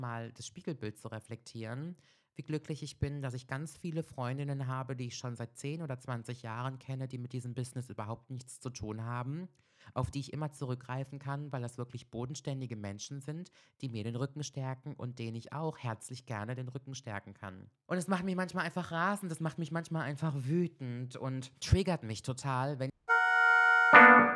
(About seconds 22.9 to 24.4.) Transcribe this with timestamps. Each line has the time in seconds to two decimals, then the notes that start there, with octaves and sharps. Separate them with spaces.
23.09 A#4 F#5
23.93 A#3 B3 D4